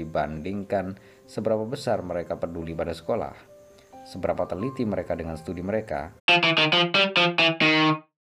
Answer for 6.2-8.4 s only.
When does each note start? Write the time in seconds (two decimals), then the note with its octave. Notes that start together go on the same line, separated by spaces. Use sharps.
6.29 F3
6.44 E3
6.58 D#3
6.73 F3
6.95 G3
7.17 F3
7.39 E3
7.61 D#3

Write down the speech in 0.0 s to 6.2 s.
dibandingkan seberapa besar mereka peduli pada sekolah seberapa teliti mereka dengan studi mereka,